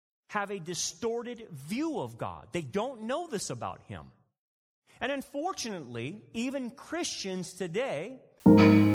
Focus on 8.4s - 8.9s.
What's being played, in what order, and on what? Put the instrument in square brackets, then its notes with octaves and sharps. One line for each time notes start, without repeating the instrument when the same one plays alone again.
[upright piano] G#2 A#4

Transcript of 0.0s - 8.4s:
have a distorted view of God. They don't know this about Him. And unfortunately, even Christians today